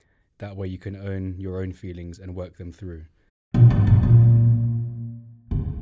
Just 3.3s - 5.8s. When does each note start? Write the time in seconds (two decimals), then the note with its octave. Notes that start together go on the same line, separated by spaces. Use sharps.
3.54 A#2
3.70 G#2
3.87 G#2
4.03 A#2
5.51 C#3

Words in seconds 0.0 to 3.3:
That way, you can own your own feelings and work them through,